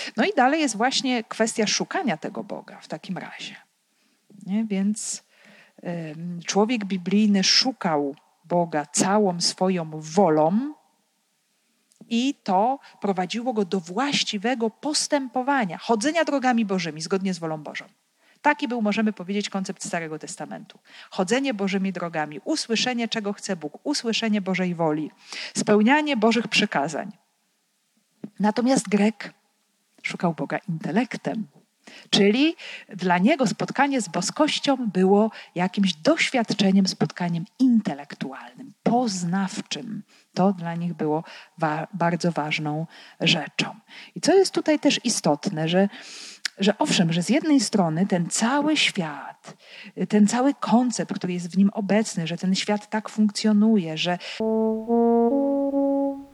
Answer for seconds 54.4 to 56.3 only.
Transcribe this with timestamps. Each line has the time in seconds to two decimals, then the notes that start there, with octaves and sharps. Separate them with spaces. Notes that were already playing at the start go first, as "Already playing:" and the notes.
Already playing: A3
54.88 A#3
55.31 C#4
55.73 C#4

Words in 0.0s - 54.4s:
no i dalej jest właśnie kwestia szukania tego Boga w takim razie. Nie? Więc człowiek biblijny szukał Boga całą swoją wolą, i to prowadziło go do właściwego postępowania, chodzenia drogami Bożymi zgodnie z wolą Bożą. Taki był, możemy powiedzieć, koncept Starego Testamentu. Chodzenie Bożymi drogami, usłyszenie, czego chce Bóg, usłyszenie Bożej woli, spełnianie Bożych przykazań. Natomiast Grek szukał Boga intelektem, Czyli dla niego spotkanie z boskością było jakimś doświadczeniem, spotkaniem intelektualnym, poznawczym. To dla nich było wa bardzo ważną rzeczą. I co jest tutaj też istotne, że że owszem, że z jednej strony ten cały świat, ten cały koncept, który jest w nim obecny, że ten świat tak funkcjonuje, że